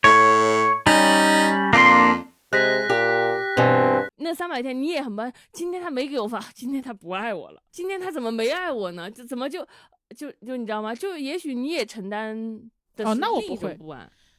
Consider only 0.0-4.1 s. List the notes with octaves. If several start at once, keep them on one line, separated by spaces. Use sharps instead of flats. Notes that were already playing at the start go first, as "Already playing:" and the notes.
A2 C#5
G3 C#4 D#4
F2 A#3 D4 C6
C3 G#3 F#6 A#6 B6
A#2 G4
G2 B2 E3 C4